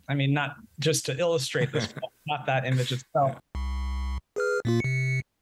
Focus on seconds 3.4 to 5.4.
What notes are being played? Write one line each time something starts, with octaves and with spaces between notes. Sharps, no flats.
C2
G#4 B4 F6
A#2 A#3 F4
C3 C#7